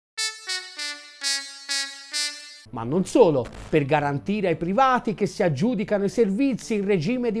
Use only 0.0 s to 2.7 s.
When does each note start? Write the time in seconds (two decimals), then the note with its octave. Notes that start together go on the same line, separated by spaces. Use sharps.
0.18 A4
0.48 F#4
0.78 D4
1.23 C#4
1.69 C#4
2.13 D4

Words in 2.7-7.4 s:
Ma non solo, per garantire ai privati che si aggiudicano i servizi in regime di